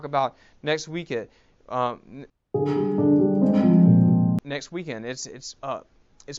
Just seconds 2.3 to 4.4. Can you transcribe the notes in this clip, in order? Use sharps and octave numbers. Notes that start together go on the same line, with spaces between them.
D3 G#4
G3
D3 D4
G3
G#3 C4
F3
A#2
A#2